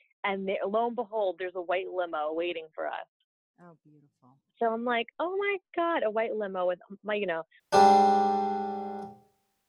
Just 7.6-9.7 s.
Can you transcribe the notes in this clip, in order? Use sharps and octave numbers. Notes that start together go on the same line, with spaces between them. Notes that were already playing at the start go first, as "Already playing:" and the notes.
G#2 G3 D4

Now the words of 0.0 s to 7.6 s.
and they, lo and behold, there's a white limo waiting for us. Oh, beautiful. So I'm like, oh my God, a white limo with my, you know,